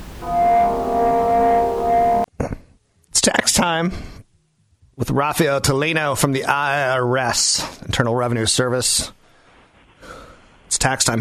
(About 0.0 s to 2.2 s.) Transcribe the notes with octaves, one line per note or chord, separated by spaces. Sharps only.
F3 B3
G#3 A#3 C4
C3 B3 C#4
C3 A#3 C4
F3 A#3 C4
G#3 A#3 C4
C3 A#3 C4
C3
F3 B3
G#3